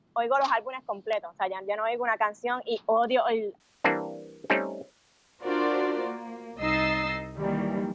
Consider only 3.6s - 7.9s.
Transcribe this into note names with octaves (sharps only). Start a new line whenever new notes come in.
E3 G3 A#3 C4 D4
G3 A3 C4 C#4 D#4
D4 F4 F#4 A#4 C5 D5
A#3
C2 D#4 D#5 E6 A6 C7
D#3 E3 F#3 G3 A#3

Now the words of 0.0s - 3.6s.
oigo los álbumes completos, o sea, ya, ya no oigo una canción y odio el